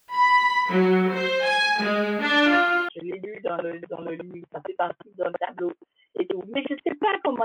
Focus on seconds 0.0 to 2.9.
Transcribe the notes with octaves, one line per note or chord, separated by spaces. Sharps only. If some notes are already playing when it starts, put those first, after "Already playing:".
B5
F#3
C5
G#5
G#3
D4
F4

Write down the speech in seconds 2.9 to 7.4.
je l'ai lu dans le, dans le livre. Ça fait partie d'un tableau et tout. Mais je ne sais pas comment